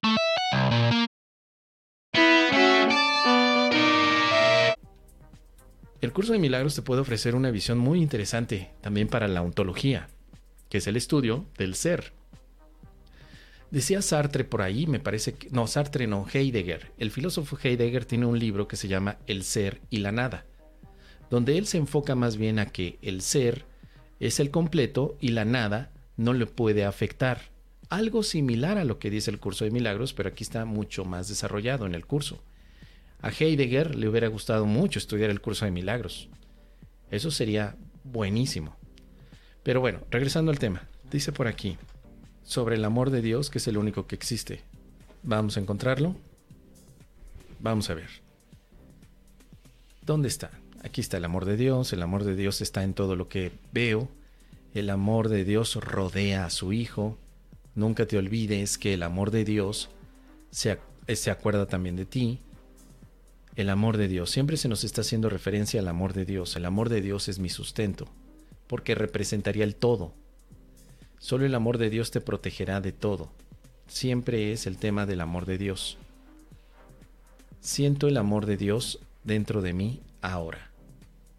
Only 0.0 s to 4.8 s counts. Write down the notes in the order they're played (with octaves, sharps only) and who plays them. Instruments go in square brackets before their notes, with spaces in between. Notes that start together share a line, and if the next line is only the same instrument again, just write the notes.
[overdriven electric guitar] A3
E5
F#5
C2
A#2
A#3
[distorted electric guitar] B3 [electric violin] E4
[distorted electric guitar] A3 E5 [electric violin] C#4 F#4
[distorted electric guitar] D5 [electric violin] A5
[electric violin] B3
[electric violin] D#4 [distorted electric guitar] A#4 D5
[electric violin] E5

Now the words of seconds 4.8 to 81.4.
el curso de milagros te puede ofrecer una visión muy interesante también para la ontología, que es el estudio del ser. Decía Sartre por ahí, me parece que... No, Sartre no, Heidegger. El filósofo Heidegger tiene un libro que se llama El ser y la nada, donde él se enfoca más bien a que el ser es el completo y la nada no le puede afectar. Algo similar a lo que dice el curso de milagros, pero aquí está mucho más desarrollado en el curso. A Heidegger le hubiera gustado mucho estudiar el curso de milagros. Eso sería buenísimo. Pero bueno, regresando al tema, dice por aquí, sobre el amor de Dios, que es el único que existe. Vamos a encontrarlo. Vamos a ver. ¿Dónde está? Aquí está el amor de Dios. El amor de Dios está en todo lo que veo, el amor de Dios rodea a su Hijo. Nunca te olvides que el amor de Dios se, se acuerda también de ti. El amor de Dios. Siempre se nos está haciendo referencia al amor de Dios. El amor de Dios es mi sustento, porque representaría el todo. Solo el amor de Dios te protegerá de todo. Siempre es el tema del amor de Dios. Siento el amor de Dios dentro de mí ahora.